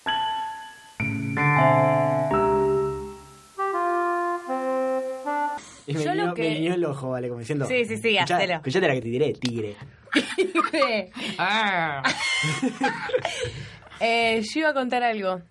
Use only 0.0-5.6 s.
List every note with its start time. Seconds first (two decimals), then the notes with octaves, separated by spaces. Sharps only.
0.06 A5 G#6 F#7
1.00 A2 C#3 D7
1.37 D3 A6 C7 D7
1.56 B2 C4 C5 E5 G#5
2.31 C#2 G#3 D4 G4 A#5 E6
3.58 G4
3.73 F4
4.48 C4
5.26 D4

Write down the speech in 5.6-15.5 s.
Y me, Yo lo que- me guiñó el ojo, vale, como diciendo. Sí, sí, sí, "Escuchá- hacelo". Escuchate la que te diré, tigre. Ah. Eh, yo iba a contar algo.